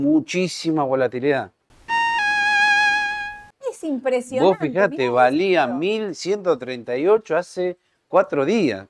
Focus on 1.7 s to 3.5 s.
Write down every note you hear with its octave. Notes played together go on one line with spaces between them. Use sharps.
A#5
G#5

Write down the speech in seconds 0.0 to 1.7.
muchísima volatilidad.